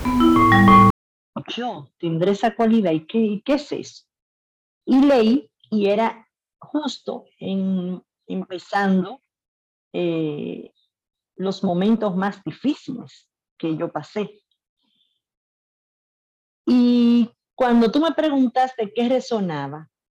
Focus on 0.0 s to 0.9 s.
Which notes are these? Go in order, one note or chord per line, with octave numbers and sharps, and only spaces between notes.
B3
E4
A2
G3
A2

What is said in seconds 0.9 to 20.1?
yo tendré esa cualidad y qué, qué es eso. Y leí y era justo empezando eh, los momentos más difíciles que yo pasé. Y cuando tú me preguntaste qué resonaba,